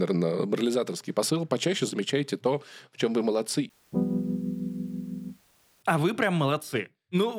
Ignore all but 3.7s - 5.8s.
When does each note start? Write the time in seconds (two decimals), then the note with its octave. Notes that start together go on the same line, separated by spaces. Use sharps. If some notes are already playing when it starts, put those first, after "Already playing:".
3.92 C#2 F3 G3 B3